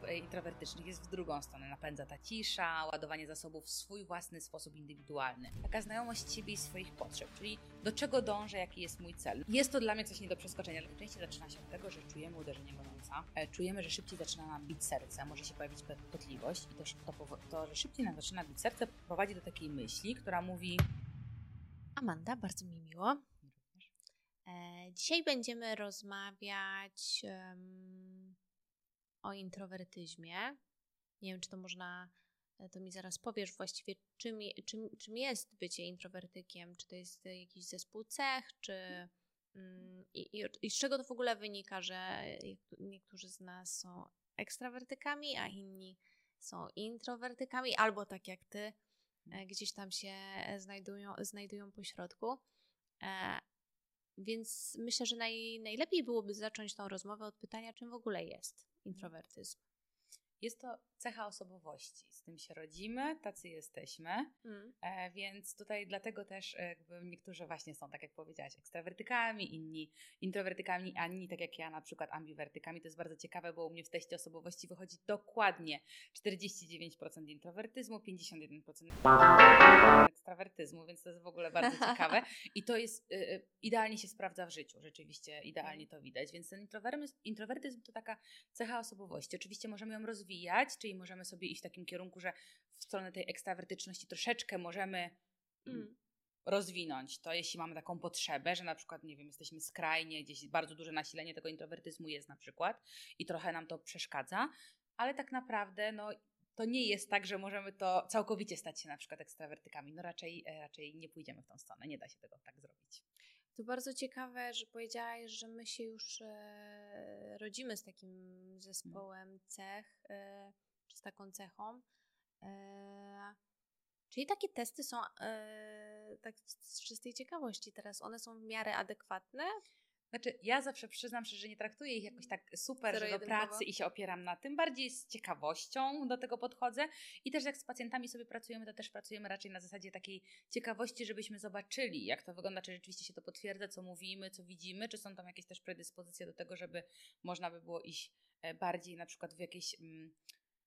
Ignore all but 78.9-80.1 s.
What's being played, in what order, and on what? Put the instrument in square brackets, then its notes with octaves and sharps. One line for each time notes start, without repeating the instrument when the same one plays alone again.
[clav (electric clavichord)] C3
F3 E5 A5
C4 A4 A#4 C5 C#5 E5
G3 C#4 D#4 F#4
A2 D3